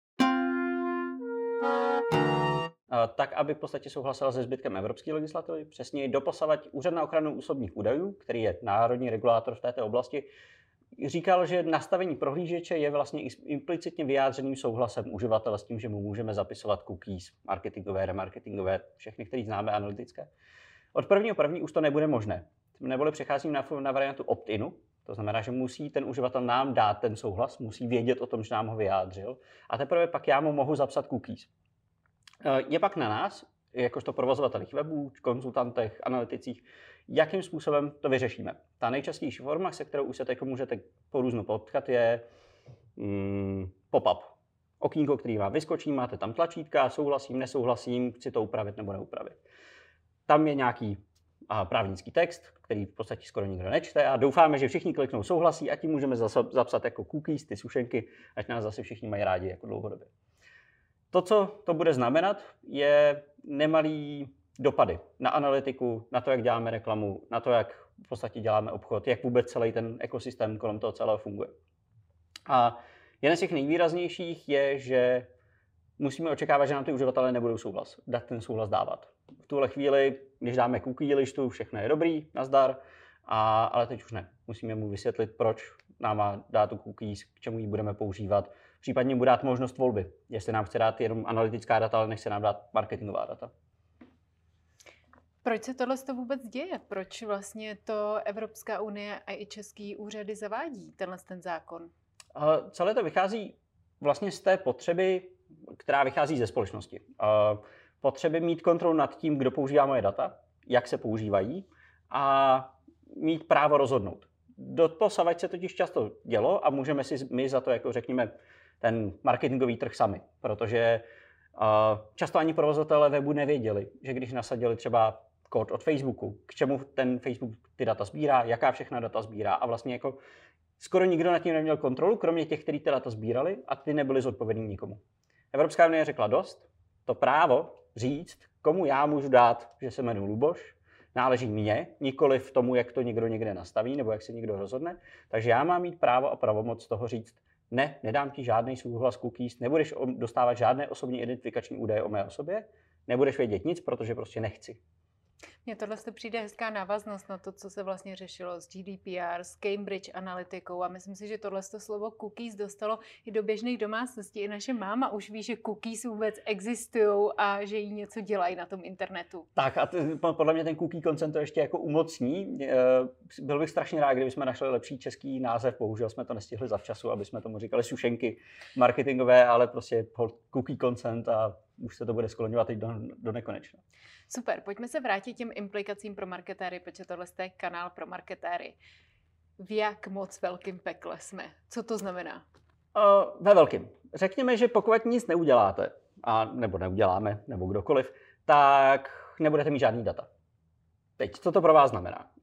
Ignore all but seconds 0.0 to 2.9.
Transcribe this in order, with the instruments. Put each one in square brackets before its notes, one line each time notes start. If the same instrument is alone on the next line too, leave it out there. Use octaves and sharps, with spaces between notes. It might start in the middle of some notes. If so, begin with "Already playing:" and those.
[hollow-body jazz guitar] C4 F5 [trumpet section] F4
[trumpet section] A#4
[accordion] B3 C#4
[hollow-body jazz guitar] D2 D3 [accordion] E3 A#5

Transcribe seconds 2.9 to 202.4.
tak, aby v podstatě souhlasila se zbytkem evropské legislativy. Přesně doposavať Úřad na ochranu osobních údajů, který je národní regulátor v této oblasti, říkal, že nastavení prohlížeče je vlastně implicitně vyjádřeným souhlasem uživatele s tím, že mu můžeme zapisovat cookies, marketingové, remarketingové, všechny, které známe analytické. Od prvního první už to nebude možné. Neboli přecházím na, na variantu opt-inu, to znamená, že musí ten uživatel nám dát ten souhlas, musí vědět o tom, že nám ho vyjádřil a teprve pak já mu mohu zapsat cookies. Eh, je pak na nás, jakožto provozovatelích webů, konzultantech, analyticích, jakým způsobem to vyřešíme. Ta nejčastější forma, se kterou už se teď můžete po různu potkat, je mm, pop-up. Okýnko, který vám vyskočí, máte tam tlačítka, souhlasím, nesouhlasím, chci to upravit nebo neupravit. Tam je nějaký a právnický text, který v podstatě skoro nikdo nečte a doufáme, že všichni kliknou souhlasí a tím můžeme zapsat jako cookies, ty sušenky, ať nás zase všichni mají rádi jako dlouhodobě. To, co to bude znamenat, je nemalý dopady na analytiku, na to, jak děláme reklamu, na to, jak v podstatě děláme obchod, jak vůbec celý ten ekosystém kolem toho celého funguje. A jeden z těch nejvýraznějších je, že musíme očekávat, že nám ty uživatelé nebudou souhlas, dát ten souhlas dávat. V tuhle chvíli, když dáme cookie listu, všechno je dobrý, nazdar, a, ale teď už ne. Musíme mu vysvětlit, proč nám má dát tu cookies, k čemu ji budeme používat. Případně mu dát možnost volby, jestli nám chce dát jenom analytická data, ale nechce nám dát marketingová data. Proč se tohle to vůbec děje? Proč vlastně to Evropská unie a i český úřady zavádí, tenhle ten zákon? Uh, celé to vychází vlastně z té potřeby, která vychází ze společnosti. Uh, potřeby mít kontrolu nad tím, kdo používá moje data, jak se používají a mít právo rozhodnout. Do posavať se totiž často dělo a můžeme si my za to, jako řekněme, ten marketingový trh sami, protože často ani provozatelé webu nevěděli, že když nasadili třeba kód od Facebooku, k čemu ten Facebook ty data sbírá, jaká všechna data sbírá a vlastně jako skoro nikdo nad tím neměl kontrolu, kromě těch, kteří ty data sbírali a ty nebyli zodpovědní nikomu. Evropská unie řekla dost, to právo říct, komu já můžu dát, že se jmenuji Luboš, náleží mně, nikoli v tomu, jak to někdo někde nastaví nebo jak se někdo rozhodne. Takže já mám mít právo a pravomoc toho říct, ne, nedám ti žádný souhlas cookies, nebudeš dostávat žádné osobní identifikační údaje o mé osobě, nebudeš vědět nic, protože prostě nechci. Mně tohle přijde hezká návaznost na to, co se vlastně řešilo s GDPR, s Cambridge analytikou a myslím si, že tohle slovo cookies dostalo i do běžných domácností. I naše máma už ví, že cookies vůbec existují a že jí něco dělají na tom internetu. Tak a t- podle mě ten cookie consent to ještě jako umocní. Eh, byl bych strašně rád, kdybychom našli lepší český název. Bohužel jsme to nestihli zavčasu, aby jsme tomu říkali sušenky marketingové, ale prostě cookie consent a už se to bude skloňovat teď do, do nekonečna. Super, pojďme se vrátit těm implikacím pro marketéry, protože tohle je kanál pro marketéry. V jak moc velkým pekle jsme? Co to znamená? Uh, ve velkým. Řekněme, že pokud nic neuděláte, a, nebo neuděláme, nebo kdokoliv, tak nebudete mít žádný data. Teď, co to pro vás znamená?